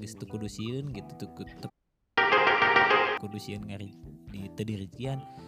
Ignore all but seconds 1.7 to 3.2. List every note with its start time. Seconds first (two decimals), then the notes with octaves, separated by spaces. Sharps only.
2.18 G4 A#4
2.32 G#4 C5
2.47 G4 A#4
2.62 G4 A#4
2.76 G4 A#4
2.90 G#4 C5